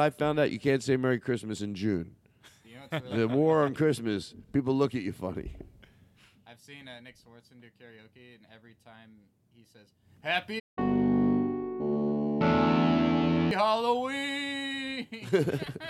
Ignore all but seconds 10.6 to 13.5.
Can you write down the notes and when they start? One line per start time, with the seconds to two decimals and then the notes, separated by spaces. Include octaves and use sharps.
10.78 G1 F#4
11.80 D2
12.41 E2 C#4 D4 A4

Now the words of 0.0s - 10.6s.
I found out? You can't say Merry Christmas in June. You know really The war on Christmas. People look at you funny. I've seen uh, Nick Swardson do karaoke, and every time he says "Happy